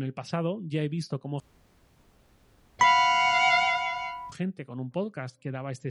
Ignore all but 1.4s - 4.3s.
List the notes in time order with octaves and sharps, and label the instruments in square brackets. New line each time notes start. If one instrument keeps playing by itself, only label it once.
[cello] F5 F#5 [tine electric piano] B5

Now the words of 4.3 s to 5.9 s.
gente con un podcast que daba este